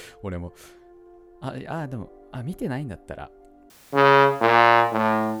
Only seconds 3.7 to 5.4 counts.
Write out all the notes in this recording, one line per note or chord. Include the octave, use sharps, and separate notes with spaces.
C#3
A#2
A2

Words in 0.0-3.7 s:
俺も、あ、あ、でも、あ、見てないんだったら、